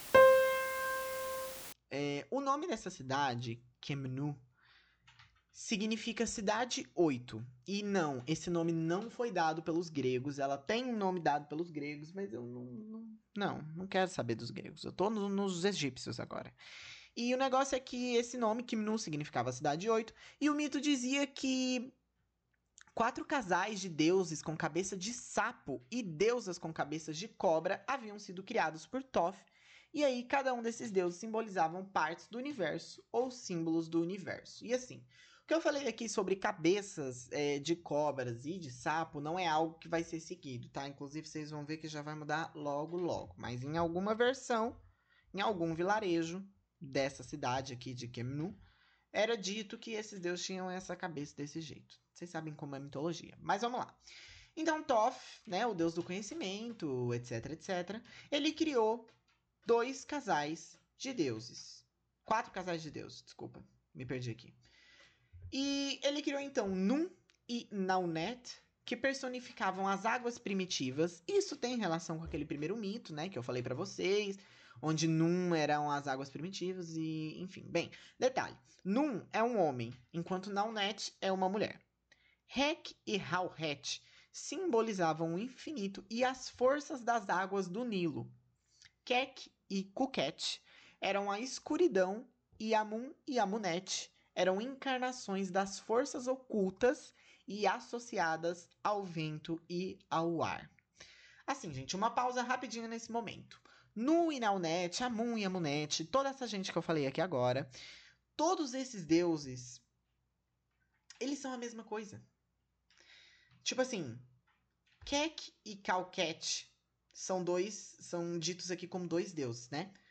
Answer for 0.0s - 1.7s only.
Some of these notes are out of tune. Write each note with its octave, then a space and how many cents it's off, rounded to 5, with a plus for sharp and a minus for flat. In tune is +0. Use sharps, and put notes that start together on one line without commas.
C5 +5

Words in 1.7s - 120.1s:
É, o nome dessa cidade, Kemnu, significa cidade oito. E não, esse nome não foi dado pelos gregos. Ela tem um nome dado pelos gregos, mas eu não. Não, não, não quero saber dos gregos. Eu tô no, nos egípcios agora. E o negócio é que esse nome, Kimnu, significava cidade oito. E o mito dizia que quatro casais de deuses com cabeça de sapo e deusas com cabeças de cobra haviam sido criados por Thoth e aí, cada um desses deuses simbolizavam partes do universo ou símbolos do universo. E assim, o que eu falei aqui sobre cabeças é, de cobras e de sapo não é algo que vai ser seguido, tá? Inclusive, vocês vão ver que já vai mudar logo, logo. Mas em alguma versão, em algum vilarejo dessa cidade aqui de Kemnu, era dito que esses deuses tinham essa cabeça desse jeito. Vocês sabem como é mitologia. Mas vamos lá. Então, Thoth, né, o deus do conhecimento, etc, etc, ele criou dois casais de deuses. Quatro casais de deuses, desculpa, me perdi aqui. E ele criou então Num e Naunet, que personificavam as águas primitivas. Isso tem relação com aquele primeiro mito, né, que eu falei para vocês, onde Num eram as águas primitivas e, enfim. Bem, detalhe: Num é um homem, enquanto Naunet é uma mulher. Hek e Hauhet simbolizavam o infinito e as forças das águas do Nilo. Kek e Kuket eram a escuridão e Amun e Amunet eram encarnações das forças ocultas e associadas ao vento e ao ar. Assim, gente, uma pausa rapidinho nesse momento. Nu e Naunet, Amun e Amunet, toda essa gente que eu falei aqui agora, todos esses deuses, eles são a mesma coisa. Tipo assim, Kek e Kalket são dois, são ditos aqui como dois deuses, né?